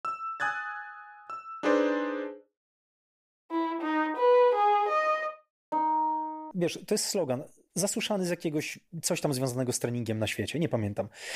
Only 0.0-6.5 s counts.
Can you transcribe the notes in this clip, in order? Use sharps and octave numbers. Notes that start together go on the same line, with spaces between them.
E6
G#5 D#6 F#6 G#6 A6
E6
D4 D#4 G#4 B4 C5 D5
E4
D#4
B4
G#4
D#5
D#4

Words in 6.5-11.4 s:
Wiesz, to jest slogan zasłyszany z jakiegoś, coś tam związanego z treningiem na świecie, nie pamiętam.